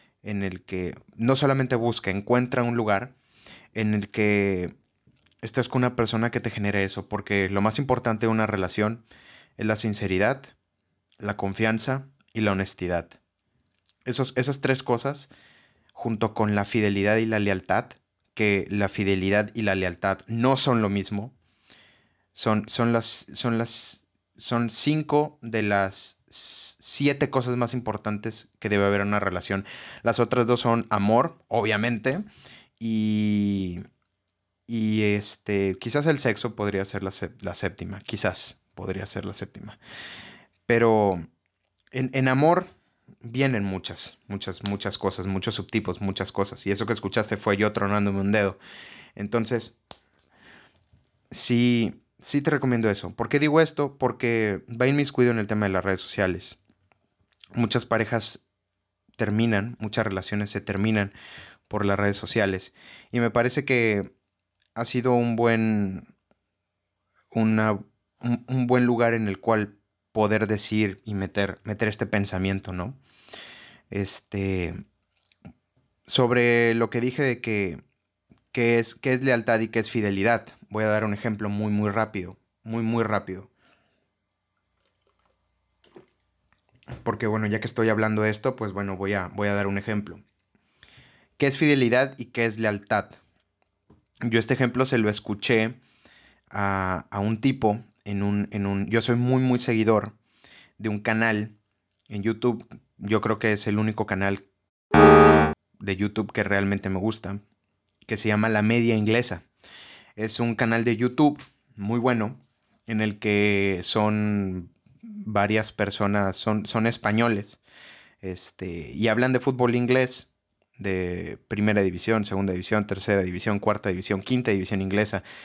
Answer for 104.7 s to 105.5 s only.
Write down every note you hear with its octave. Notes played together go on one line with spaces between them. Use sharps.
D#2 A3 D#4 G4 G#4